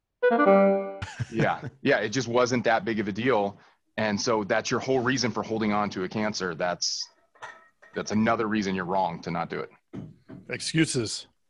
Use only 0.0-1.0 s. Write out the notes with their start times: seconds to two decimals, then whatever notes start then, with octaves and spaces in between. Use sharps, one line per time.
0.23 B4
0.31 A#3
0.38 D4
0.46 G3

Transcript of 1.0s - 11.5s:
yeah, yeah, it just wasn't that big of a deal, and so that's your whole reason for holding on to a cancer. That's that's another reason you're wrong to not do it. Excuses.